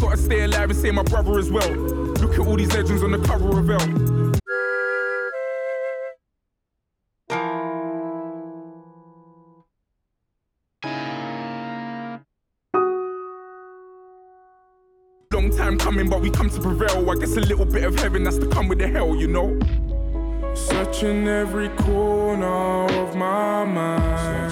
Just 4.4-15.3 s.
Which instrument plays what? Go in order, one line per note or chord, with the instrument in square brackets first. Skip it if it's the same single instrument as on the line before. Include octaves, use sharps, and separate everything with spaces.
[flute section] G4 B4 F6 G#6
C5 E5
[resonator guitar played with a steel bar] E3 F3 A#4 [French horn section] E4
[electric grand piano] C#3 D#4 E4 [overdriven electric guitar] A#3 G#5
[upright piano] F#4 D#6